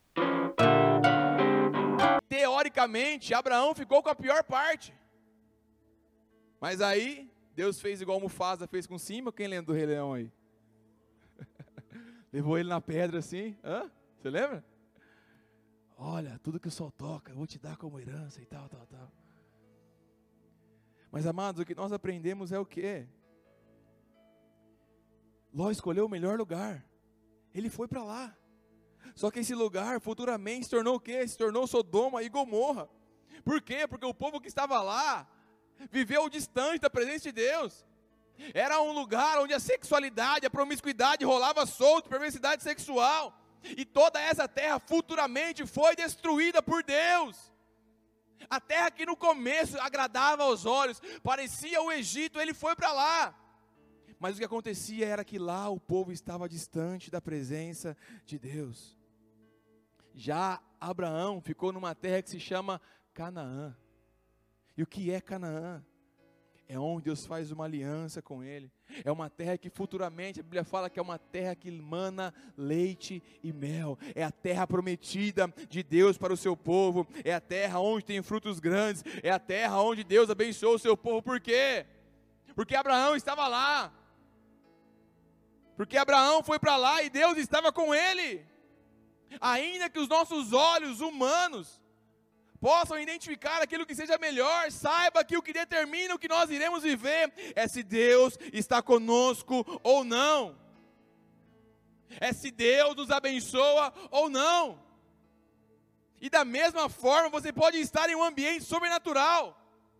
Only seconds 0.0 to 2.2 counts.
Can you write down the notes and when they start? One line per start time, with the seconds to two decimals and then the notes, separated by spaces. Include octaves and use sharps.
0.17 E3 F3 C#4
0.59 A#2 D3 G3 E5
1.04 B1 C#5 F5 F#5 B5
1.38 G#3 C4 G4
1.74 G#2 B2 G3
1.99 C#4 D4 E4 F5 G5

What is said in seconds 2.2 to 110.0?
teoricamente, Abraão ficou com a pior parte. Mas aí, Deus fez igual Mufasa fez com cima. Quem lembra do Rei Leão aí? Levou ele na pedra assim. Hã? Você lembra? Olha, tudo que o sol toca, eu vou te dar como herança e tal, tal, tal. Mas amados, o que nós aprendemos é o quê? Ló escolheu o melhor lugar. Ele foi para lá. Só que esse lugar futuramente se tornou o quê? Se tornou Sodoma e Gomorra. Por quê? Porque o povo que estava lá viveu distante da presença de Deus. Era um lugar onde a sexualidade, a promiscuidade rolava solto, perversidade sexual. E toda essa terra futuramente foi destruída por Deus. A terra que no começo agradava aos olhos, parecia o Egito, ele foi para lá. Mas o que acontecia era que lá o povo estava distante da presença de Deus. Já Abraão ficou numa terra que se chama Canaã. E o que é Canaã? É onde Deus faz uma aliança com ele. É uma terra que futuramente a Bíblia fala que é uma terra que mana leite e mel. É a terra prometida de Deus para o seu povo. É a terra onde tem frutos grandes. É a terra onde Deus abençoou o seu povo. Por quê? Porque Abraão estava lá. Porque Abraão foi para lá e Deus estava com ele. Ainda que os nossos olhos humanos possam identificar aquilo que seja melhor, saiba que o que determina o que nós iremos viver é se Deus está conosco ou não. É se Deus nos abençoa ou não. E da mesma forma, você pode estar em um ambiente sobrenatural,